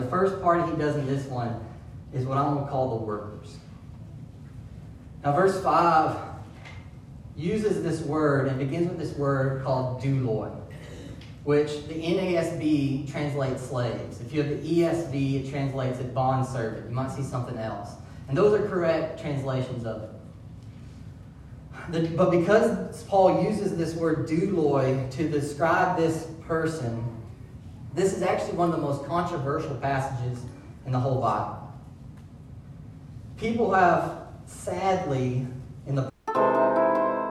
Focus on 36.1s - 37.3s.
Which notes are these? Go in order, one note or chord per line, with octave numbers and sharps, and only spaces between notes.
A4
C3 E3 G#3 C5
D#4
E4
C5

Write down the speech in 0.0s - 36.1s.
the first party he does in this one is what I'm going to call the workers. Now, verse 5 uses this word and begins with this word called douloi which the NASB translates slaves. If you have the ESV, it translates it bond servant. You might see something else. And those are correct translations of it. The, but because Paul uses this word douloi to describe this person, this is actually one of the most controversial passages in the whole Bible. People have sadly in the